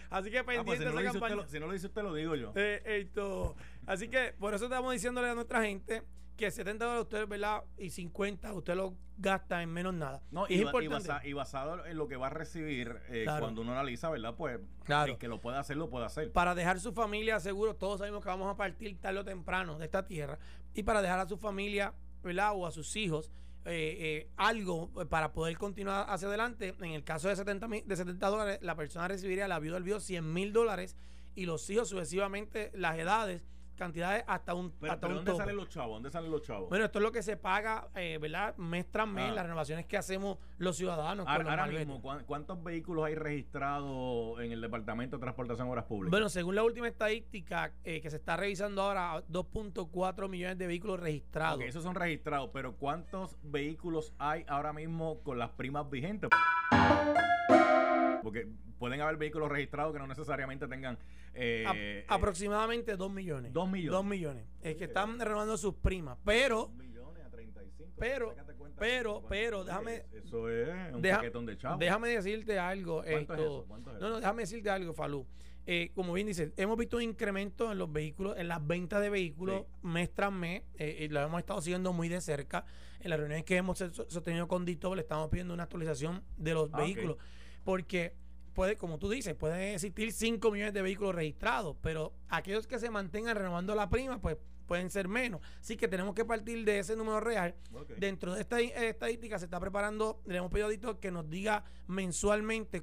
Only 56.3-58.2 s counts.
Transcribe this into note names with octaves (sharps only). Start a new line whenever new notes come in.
B5 E6 F#6 G#6 D7
E2 G2 G#6
D4
F5 G#6
C4 E4 F4 D#5 F5 F#5